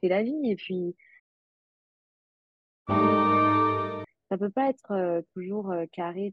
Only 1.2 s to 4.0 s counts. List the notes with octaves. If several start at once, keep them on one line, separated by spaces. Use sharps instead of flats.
G#2 G3 A3 D#4 A4 A#4 D6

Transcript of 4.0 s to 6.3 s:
ça peut pas être euh, toujours euh, carré.